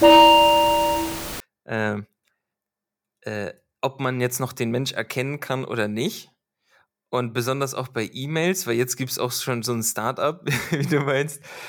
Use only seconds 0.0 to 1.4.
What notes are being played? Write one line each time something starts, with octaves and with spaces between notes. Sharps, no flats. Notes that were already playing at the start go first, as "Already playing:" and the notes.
E4 D5 A#5 F7